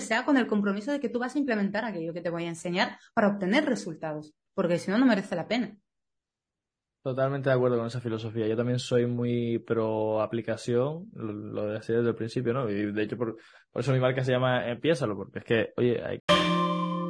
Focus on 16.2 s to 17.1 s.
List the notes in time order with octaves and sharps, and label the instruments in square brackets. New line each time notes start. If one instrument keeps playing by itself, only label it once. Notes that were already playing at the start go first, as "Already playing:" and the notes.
[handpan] F3 D#4 [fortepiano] D5 [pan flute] C6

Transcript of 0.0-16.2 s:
sea con el compromiso de que tú vas a implementar aquello que te voy a enseñar para obtener resultados. Porque si no, no merece la pena. Totalmente de acuerdo con esa filosofía. Yo también soy muy pro aplicación, lo, decía desde el principio, ¿no? Y de hecho, por, eso mi marca se llama Empiézalo, porque es que, oye, hay